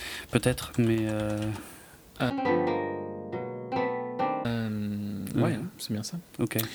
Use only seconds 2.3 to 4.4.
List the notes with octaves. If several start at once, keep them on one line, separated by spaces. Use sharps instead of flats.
C#4
C4
G2 D3 F3 A3 B3
G#3 A#3
B2 F#3
A3 B3 C4
D#3 G3 C4 D4